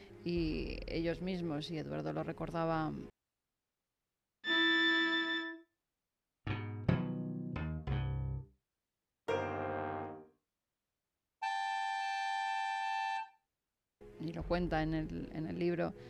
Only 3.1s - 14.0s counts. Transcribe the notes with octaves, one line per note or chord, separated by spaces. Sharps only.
E4 A6
G#2 B2
B2 D#3 F3 F#3
D#2
C2 G2
G1 D#2 A#4 C5 D7
G5 A5